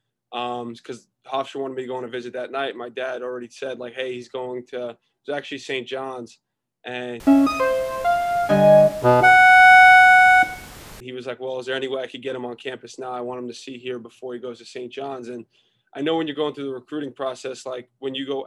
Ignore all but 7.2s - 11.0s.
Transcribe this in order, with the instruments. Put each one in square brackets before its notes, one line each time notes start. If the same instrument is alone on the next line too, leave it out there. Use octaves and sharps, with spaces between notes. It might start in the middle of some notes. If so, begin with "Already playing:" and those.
[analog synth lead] C#4 [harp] E5
[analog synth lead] D#6
C5
F5
[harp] D3 G3 D#5 [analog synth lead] G#5
[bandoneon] B2
F#5